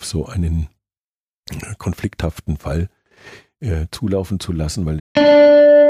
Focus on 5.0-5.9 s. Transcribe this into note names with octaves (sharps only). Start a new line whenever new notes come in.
D4